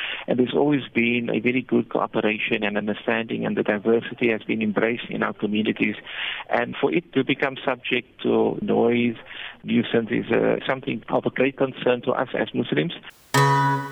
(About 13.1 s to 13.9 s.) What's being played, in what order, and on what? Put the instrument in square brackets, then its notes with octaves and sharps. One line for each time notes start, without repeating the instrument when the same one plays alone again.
[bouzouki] C#3 B4